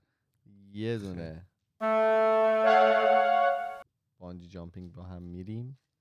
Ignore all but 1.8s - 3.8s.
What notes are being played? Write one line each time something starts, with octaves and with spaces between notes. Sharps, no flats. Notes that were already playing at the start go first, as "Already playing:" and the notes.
A3
C#5 F5 F#5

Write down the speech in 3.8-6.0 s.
بانجی جامپینگ با هم میریم.